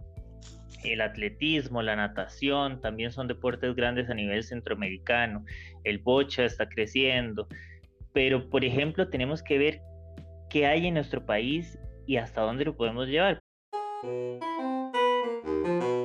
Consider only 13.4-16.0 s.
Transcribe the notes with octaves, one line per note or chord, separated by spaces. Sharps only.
G#4
B2
E4
C4
B3
A#3
D#2
F3
B2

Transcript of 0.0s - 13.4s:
El atletismo, la natación, también son deportes grandes a nivel centroamericano, el bocha está creciendo, pero por ejemplo tenemos que ver qué hay en nuestro país y hasta dónde lo podemos llevar.